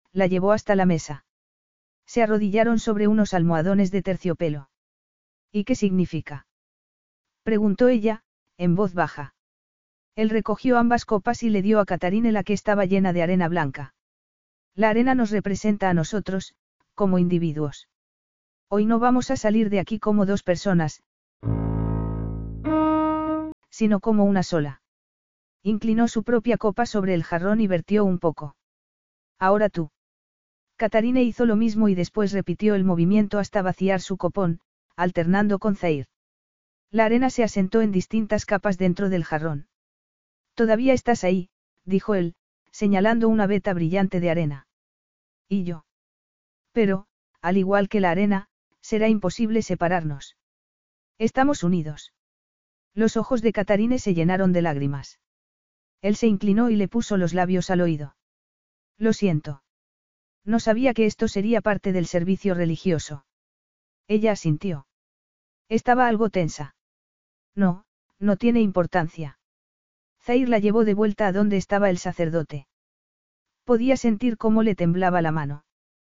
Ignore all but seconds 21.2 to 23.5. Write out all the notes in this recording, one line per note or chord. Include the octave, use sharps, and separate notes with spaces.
A1
D#4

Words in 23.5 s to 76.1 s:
sino como una sola. Inclinó su propia copa sobre el jarrón y vertió un poco. Ahora tú. Catarine hizo lo mismo y después repitió el movimiento hasta vaciar su copón, alternando con Zair. La arena se asentó en distintas capas dentro del jarrón. Todavía estás ahí, dijo él, señalando una veta brillante de arena. ¿Y yo? Pero, al igual que la arena, será imposible separarnos. Estamos unidos. Los ojos de Catarine se llenaron de lágrimas. Él se inclinó y le puso los labios al oído. Lo siento. No sabía que esto sería parte del servicio religioso. Ella asintió. Estaba algo tensa. No, no tiene importancia. Zair la llevó de vuelta a donde estaba el sacerdote. Podía sentir cómo le temblaba la mano.